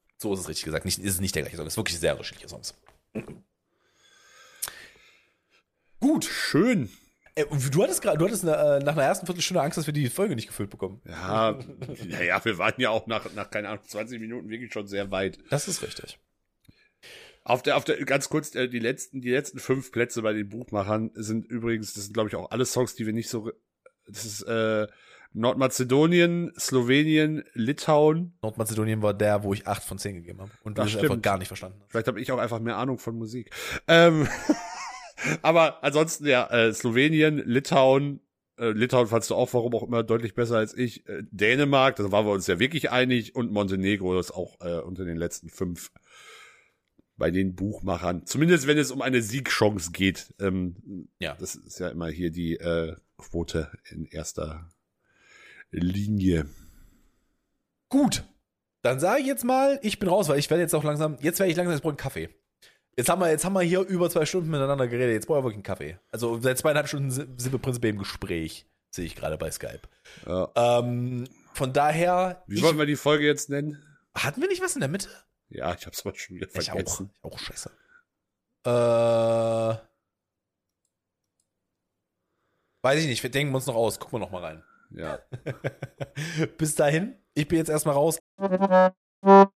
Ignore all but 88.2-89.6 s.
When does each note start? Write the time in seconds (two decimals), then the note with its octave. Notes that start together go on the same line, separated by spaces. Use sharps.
88.41 G3
88.50 F#3
88.60 G3
88.70 F#3
89.25 G3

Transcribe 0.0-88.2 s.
So ist es richtig gesagt. Nicht, ist es nicht der gleiche Song. Es ist wirklich sehr unterschiedliche Songs. Gut. Schön. Äh, Du hattest gerade, du hattest äh, nach einer ersten Viertelstunde Angst, dass wir die Folge nicht gefüllt bekommen. Ja, ja, ja, wir waren ja auch nach, nach, keine Ahnung, 20 Minuten wirklich schon sehr weit. Das ist richtig. Auf der, auf der, ganz kurz, äh, die letzten, die letzten fünf Plätze bei den Buchmachern sind übrigens, das sind glaube ich auch alle Songs, die wir nicht so, das ist, äh, Nordmazedonien, Slowenien, Litauen. Nordmazedonien war der, wo ich acht von zehn gegeben habe. Und du Das einfach gar nicht verstanden hast. Vielleicht habe ich auch einfach mehr Ahnung von Musik. Ähm, aber ansonsten ja, äh, Slowenien, Litauen, äh, Litauen fandst du auch, warum auch immer, deutlich besser als ich. Äh, Dänemark, da waren wir uns ja wirklich einig. Und Montenegro ist auch äh, unter den letzten fünf bei den Buchmachern. Zumindest wenn es um eine Siegchance geht. Ähm, Ja. Das ist ja immer hier die äh, Quote in erster Linie. Gut. Dann sage ich jetzt mal, ich bin raus, weil ich werde jetzt auch langsam, jetzt werde ich langsam, jetzt brauche einen Kaffee. Jetzt haben wir, jetzt haben wir hier über zwei Stunden miteinander geredet. Jetzt brauche ich wirklich einen Kaffee. Also seit zweieinhalb Stunden sind wir prinzipiell im Gespräch, sehe ich gerade bei Skype. Ja. Ähm, von daher, Wie ich, wollen wir die Folge jetzt nennen? hatten wir nicht was in der Mitte? Ja, ich hab's aber schon wieder Ich auch. vergessen. Ich auch scheiße. Äh, weiß ich nicht, wir denken uns noch aus. Gucken wir noch mal rein. Ja. Bis dahin, ich bin jetzt erstmal raus.